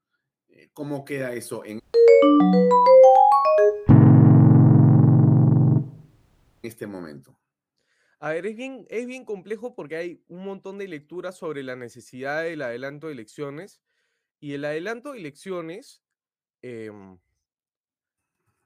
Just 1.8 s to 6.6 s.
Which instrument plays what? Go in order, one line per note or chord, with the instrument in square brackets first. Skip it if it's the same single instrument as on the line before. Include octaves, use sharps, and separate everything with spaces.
[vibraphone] A#4
C#5
D4
F#3
B4
B5
C5
G5
G#5
C#6
D#5
G#4
[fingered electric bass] A2 C3 D#3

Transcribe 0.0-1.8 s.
Eh, ¿Cómo queda eso en